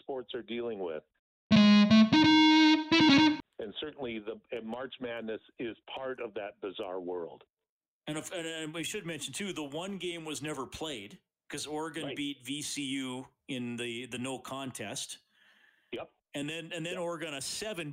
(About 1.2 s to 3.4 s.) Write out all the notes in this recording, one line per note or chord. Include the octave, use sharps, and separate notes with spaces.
A3
G#3
A3
D#4
D#4
E4
D#4
C#4
D#4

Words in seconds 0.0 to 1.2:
sports are dealing with,